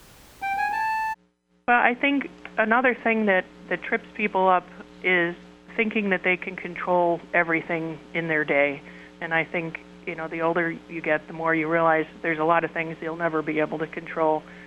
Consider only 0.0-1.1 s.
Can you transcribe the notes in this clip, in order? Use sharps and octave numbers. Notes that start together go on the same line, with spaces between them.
G5
G#5
A5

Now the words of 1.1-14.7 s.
Well, I think another thing that, that trips people up is thinking that they can control everything in their day. And I think, you know, the older you get, the more you realize there's a lot of things you'll never be able to control.